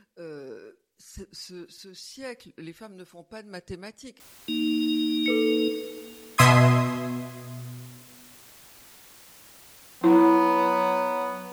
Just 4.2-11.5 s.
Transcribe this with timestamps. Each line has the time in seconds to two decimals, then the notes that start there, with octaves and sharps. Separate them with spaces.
4.48 A#3 D#4
5.26 A4 B4 C#7
6.38 B2 E5 C6 D#6 G#6
10.04 F#3 B3 E4